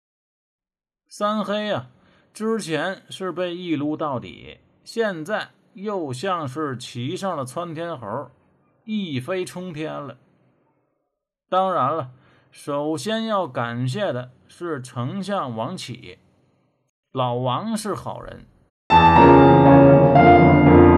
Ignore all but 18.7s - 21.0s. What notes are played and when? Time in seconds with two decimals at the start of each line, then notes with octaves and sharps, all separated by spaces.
18.90 E2 A5
19.16 C#3 F3 A#3 C#4 A#5
19.40 E2
19.65 C#3 F3 A#3 C#4
19.91 G1
20.15 F2 D3 F3 A#3 F5
20.41 G1
20.65 F2 D3 F3 A#3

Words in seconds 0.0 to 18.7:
三黑呀，之前是被一撸到底，现在又像是骑上了窜天猴，一飞冲天了。当然了，首先要感谢的是丞相王启，老王是好人，